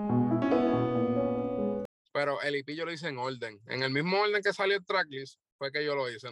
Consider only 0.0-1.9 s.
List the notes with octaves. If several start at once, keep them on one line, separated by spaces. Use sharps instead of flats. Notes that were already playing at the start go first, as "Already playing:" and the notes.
Already playing: G#3
B2
E4
C#4
B3 E4
B2
A#2
C#4
C#4
G#3